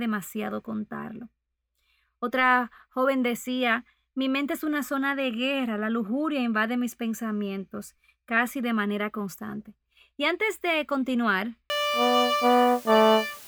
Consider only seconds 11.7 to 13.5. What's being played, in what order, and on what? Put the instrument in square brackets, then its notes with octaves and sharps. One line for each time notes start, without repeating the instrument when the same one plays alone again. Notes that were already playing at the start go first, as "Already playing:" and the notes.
Already playing: [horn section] D5
[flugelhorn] B3
B3
[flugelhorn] A3 [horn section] D5